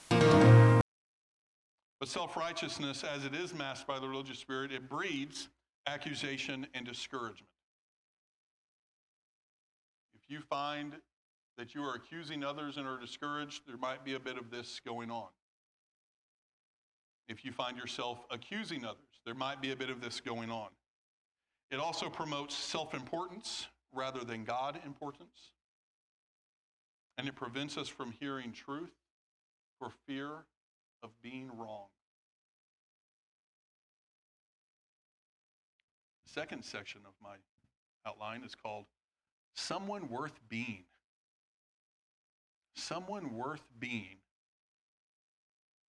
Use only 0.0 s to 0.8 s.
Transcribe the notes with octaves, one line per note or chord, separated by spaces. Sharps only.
F3 A#3
D#3
G2 D#4
A#2 C4